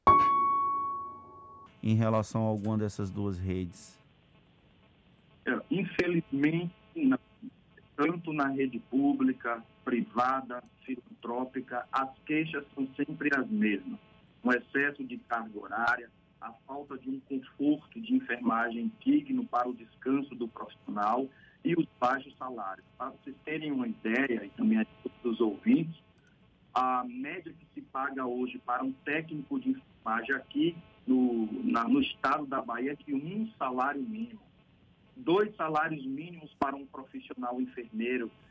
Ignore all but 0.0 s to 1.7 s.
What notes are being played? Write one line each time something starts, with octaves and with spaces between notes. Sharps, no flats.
C#6